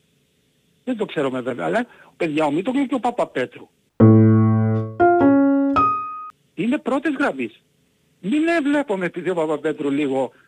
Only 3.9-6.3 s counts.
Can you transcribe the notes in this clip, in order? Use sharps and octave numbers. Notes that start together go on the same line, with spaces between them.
A2
F4
C#4
D#6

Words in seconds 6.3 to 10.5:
είναι πρώτες γραμμής. Μην ε, βλέπουμε επειδή ο Παπαπέτρου λίγο